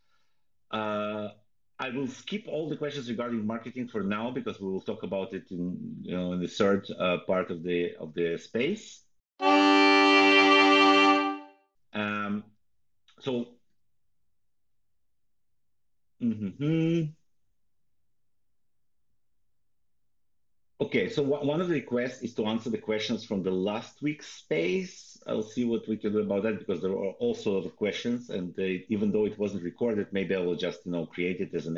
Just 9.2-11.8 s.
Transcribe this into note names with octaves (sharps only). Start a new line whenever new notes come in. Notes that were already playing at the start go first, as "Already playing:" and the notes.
D4 G4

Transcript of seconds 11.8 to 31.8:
Um, so, mhm. Okay, so one of the requests is to answer the questions from the last week's space. I'll see what we can do about that because there are also of questions, and even though it wasn't recorded, maybe I will just you know create it as an